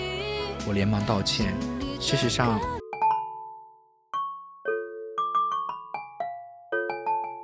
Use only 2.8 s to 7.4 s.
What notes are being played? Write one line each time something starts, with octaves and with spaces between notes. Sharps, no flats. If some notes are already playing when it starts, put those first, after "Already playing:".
Already playing: F#4 A4
G#5
A5
B5
C#6
F4 A4 C#5
D6
D6
C#6
B5
G#5
F5
F4 A4 C#5
G#5
A5
G#5